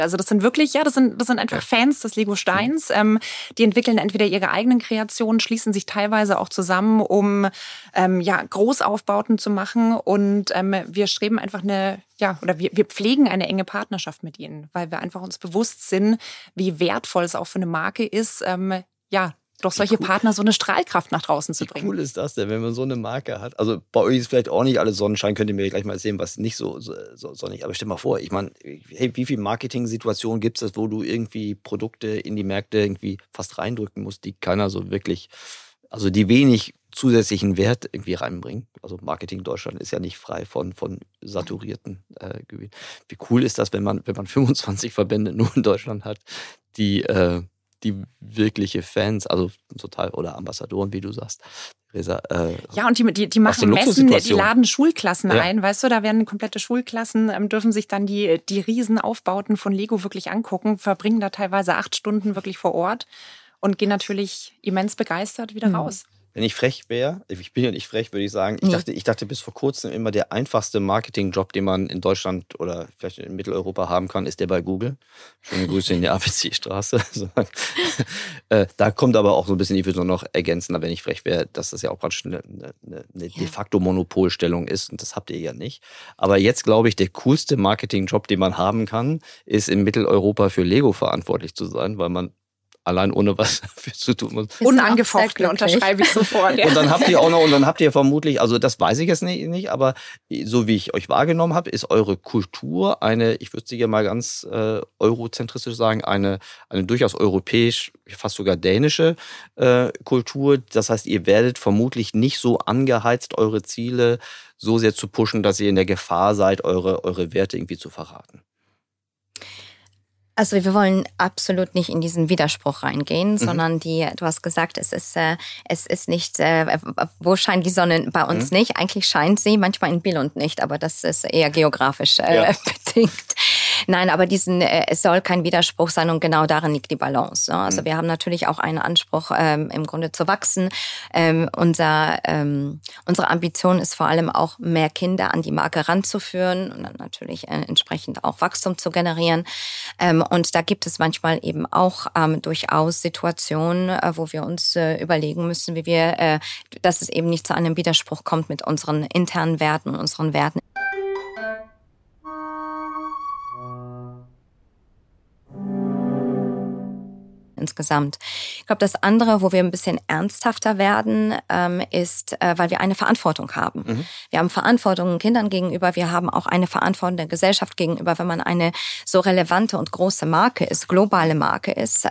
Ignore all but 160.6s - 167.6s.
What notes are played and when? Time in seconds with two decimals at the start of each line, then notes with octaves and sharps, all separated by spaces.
160.76 G5
160.92 G4
161.15 B5
161.36 A3
162.25 D#4 C#6
163.48 B2
165.50 C#3 G3 B3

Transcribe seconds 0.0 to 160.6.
Also das sind wirklich, ja, das sind, das sind einfach Fans des Lego-Steins. Mhm. Ähm, die entwickeln entweder ihre eigenen Kreationen, schließen sich teilweise auch zusammen, um ähm, ja, Großaufbauten zu machen und ähm, wir streben einfach eine ja, oder wir, wir pflegen eine enge Partnerschaft mit ihnen, weil wir einfach uns bewusst sind, wie wertvoll es auch für eine Marke ist, ähm, ja, doch solche cool. Partner so eine Strahlkraft nach draußen zu bringen. Wie cool ist das denn, wenn man so eine Marke hat? Also bei euch ist vielleicht auch nicht alles Sonnenschein, könnt ihr mir gleich mal sehen, was nicht so, so, so sonnig. Aber stell mal vor, ich meine, hey, wie viele Marketing-Situationen gibt es, wo du irgendwie Produkte in die Märkte irgendwie fast reindrücken musst, die keiner so wirklich, also die wenig zusätzlichen Wert irgendwie reinbringen. Also Marketing Deutschland ist ja nicht frei von, von saturierten äh, Gebieten. Wie cool ist das, wenn man, wenn man 25 Verbände nur in Deutschland hat, die, äh, die wirkliche Fans, also total, oder Ambassadoren, wie du sagst, Resa, äh, ja, und die, die, die machen Messen, die laden Schulklassen ja. ein, weißt du, da werden komplette Schulklassen, ähm, dürfen sich dann die, die Riesenaufbauten von Lego wirklich angucken, verbringen da teilweise acht Stunden wirklich vor Ort und gehen natürlich immens begeistert wieder mhm. raus wenn ich frech wäre, ich bin ja nicht frech, würde ich sagen, ich, mhm. dachte, ich dachte bis vor kurzem immer, der einfachste Marketingjob, den man in Deutschland oder vielleicht in Mitteleuropa haben kann, ist der bei Google. Schöne Grüße in die ABC-Straße. Äh, da kommt aber auch so ein bisschen, ich würde noch ergänzen, wenn ich frech wäre, dass das ja auch praktisch eine, eine, eine ja. de facto Monopolstellung ist und das habt ihr ja nicht. Aber jetzt glaube ich, der coolste Marketingjob, den man haben kann, ist in Mitteleuropa für Lego verantwortlich zu sein, weil man allein ohne was dafür zu tun muss. Unangefochten unterschreibe ich sofort. Ja. Und dann habt ihr auch noch, und dann habt ihr vermutlich, also das weiß ich jetzt nicht, nicht aber so wie ich euch wahrgenommen habe, ist eure Kultur eine, ich würde sie ja mal ganz äh, eurozentristisch sagen, eine, eine durchaus europäisch, fast sogar dänische äh, Kultur. Das heißt, ihr werdet vermutlich nicht so angeheizt, eure Ziele so sehr zu pushen, dass ihr in der Gefahr seid, eure, eure Werte irgendwie zu verraten. Also wir wollen absolut nicht in diesen Widerspruch reingehen, mhm. sondern die, du hast gesagt, es ist, äh, es ist nicht, äh, wo scheint die Sonne bei uns mhm. nicht? Eigentlich scheint sie, manchmal in Billund nicht, aber das ist eher geografisch äh, ja. bedingt. Nein, aber diesen, äh, es soll kein Widerspruch sein und genau darin liegt die Balance. Ne? Also mhm. wir haben natürlich auch einen Anspruch, ähm, im Grunde zu wachsen. Ähm, unser, ähm, unsere Ambition ist vor allem auch, mehr Kinder an die Marke ranzuführen und dann natürlich äh, entsprechend auch Wachstum zu generieren. Ähm, und da gibt es manchmal eben auch ähm, durchaus Situationen, äh, wo wir uns äh, überlegen müssen, wie wir, äh, dass es eben nicht zu einem Widerspruch kommt mit unseren internen Werten und unseren Werten